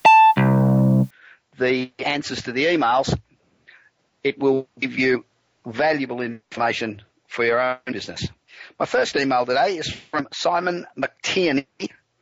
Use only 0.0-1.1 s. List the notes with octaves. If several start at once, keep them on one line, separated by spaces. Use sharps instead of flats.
A5
C2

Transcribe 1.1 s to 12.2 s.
the answers to the emails, it will give you valuable information for your own business. My first email today is from Simon McTierney